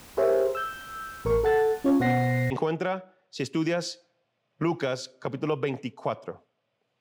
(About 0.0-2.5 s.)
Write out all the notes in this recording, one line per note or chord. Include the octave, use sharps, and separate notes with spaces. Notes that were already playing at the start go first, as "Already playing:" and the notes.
G4 G#4 A#4 C5 C#5 E5
E6 G6
A1 A#4 C#6
A4 F#5 A6
C#4 F4 C#5
B2 C5 F#5 A#6 C7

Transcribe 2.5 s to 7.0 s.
encuentra, si estudias Lucas capítulo 24.